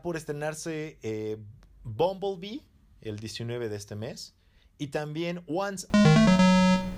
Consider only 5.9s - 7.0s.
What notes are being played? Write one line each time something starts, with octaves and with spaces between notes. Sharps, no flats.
G#3
D#3
A3
F#3
F#3